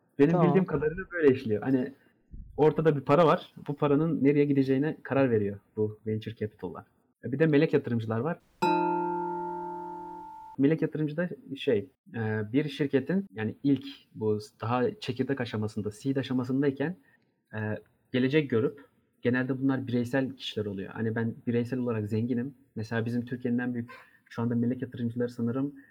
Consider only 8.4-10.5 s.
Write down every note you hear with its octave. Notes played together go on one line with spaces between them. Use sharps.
F3 D#4 A5 A#5 F6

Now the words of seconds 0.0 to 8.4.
Benim Tamam. bildiğim kadarıyla böyle işliyor. Hani ortada bir para var. Bu paranın nereye gideceğine karar veriyor bu venture capital'lar. Bir de melek yatırımcılar var.